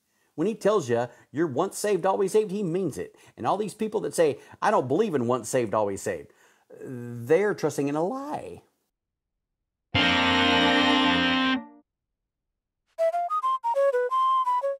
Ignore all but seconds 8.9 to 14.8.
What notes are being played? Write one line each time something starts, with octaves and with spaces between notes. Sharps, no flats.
A#3 C4 D4 F5 A#6
E5
F5
D#6
C6
A#5
C#5
B4
C6
B5
C#5